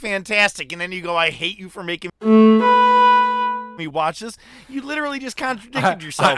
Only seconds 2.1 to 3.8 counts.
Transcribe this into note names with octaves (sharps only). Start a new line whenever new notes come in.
A3
B4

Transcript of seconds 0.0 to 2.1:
fantastic. And then you go, I hate you for making